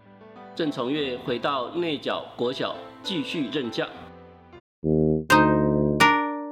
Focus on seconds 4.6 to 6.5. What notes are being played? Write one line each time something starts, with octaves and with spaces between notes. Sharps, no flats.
D#2
D2 D#4 C5
D4 A#4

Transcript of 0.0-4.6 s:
郑从月回到内角国小继续任教。